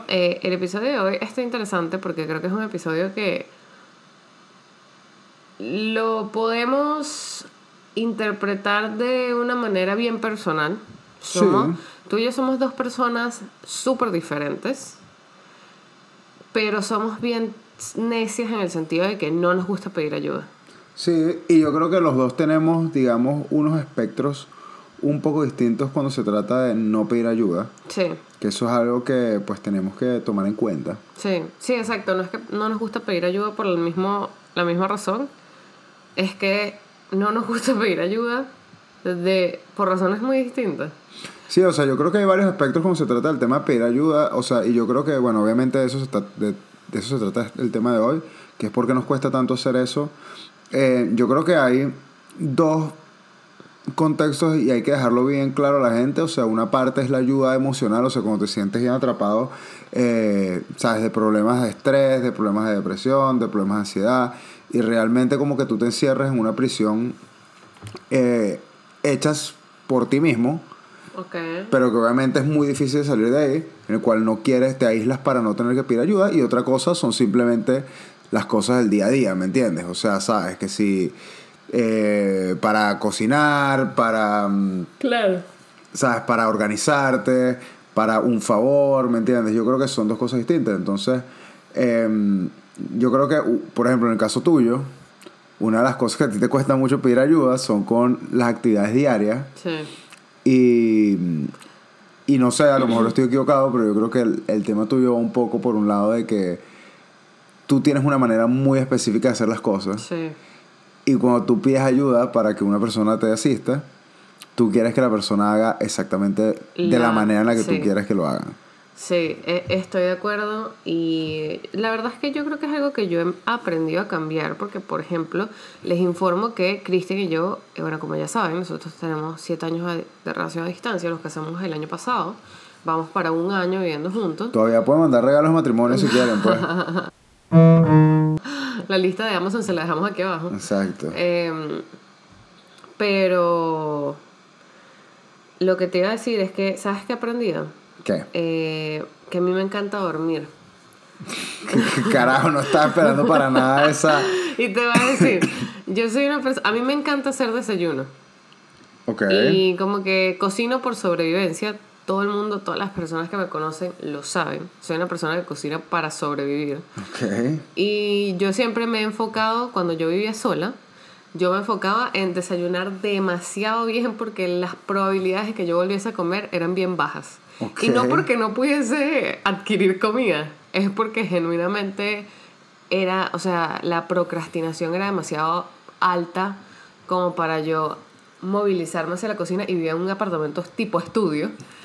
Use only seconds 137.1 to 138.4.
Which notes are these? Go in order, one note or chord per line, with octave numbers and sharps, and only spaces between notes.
E3
D#3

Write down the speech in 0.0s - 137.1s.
Eh, el episodio de hoy está interesante porque creo que es un episodio que lo podemos interpretar de una manera bien personal. Sí. Somos, Tú y yo somos dos personas súper diferentes, pero somos bien necias en el sentido de que no nos gusta pedir ayuda. Sí, y yo creo que los dos tenemos, digamos, unos espectros un poco distintos cuando se trata de no pedir ayuda, Sí, que eso es algo que pues tenemos que tomar en cuenta. sí, sí, exacto. No es que no nos gusta pedir ayuda por el mismo, la misma razón. Es que no nos gusta pedir ayuda de, por razones muy distintas. Sí, o sea, yo creo que hay varios aspectos cuando se trata del tema de pedir ayuda, o sea, y yo creo que, bueno, obviamente de eso se, tra- de, de eso se trata el tema de hoy, que es por qué nos cuesta tanto hacer eso. Eh, yo creo que hay dos contextos y hay que dejarlo bien claro a la gente, o sea, una parte es la ayuda emocional, o sea, cuando te sientes bien atrapado, eh, sabes, de problemas de estrés, de problemas de depresión, de problemas de ansiedad, y realmente como que tú te encierres en una prisión eh, hechas por ti mismo, pero que obviamente es muy difícil de salir de ahí, en el cual no quieres, te aíslas para no tener que pedir ayuda, y otra cosa son simplemente las cosas del día a día, ¿me entiendes? O sea, sabes que si eh, para cocinar, para, mm, Claro. ¿sabes? Para organizarte, para un favor, ¿me entiendes? Yo creo que son dos cosas distintas, entonces, em, yo creo que, por ejemplo, en el caso tuyo, una de las cosas que a ti te cuesta mucho pedir ayuda son con las actividades diarias, Sí. y, y no sé, a lo mejor estoy equivocado, pero yo creo que el, el tema tuyo va un poco por un lado de que tú tienes una manera muy específica de hacer las cosas. Sí. Y cuando tú pides ayuda para que una persona te asista, tú quieres que la persona haga exactamente de la, manera en la que sí. tú quieres que lo hagan. Sí, e- estoy de acuerdo y la verdad es que yo creo que es algo que yo he aprendido a cambiar porque, por ejemplo, les informo que Cristian y yo, eh, bueno, como ya saben, nosotros tenemos siete años de relación a distancia, los casamos el año pasado, vamos para un año viviendo juntos. Todavía pueden mandar regalos de matrimonio si quieren, pues.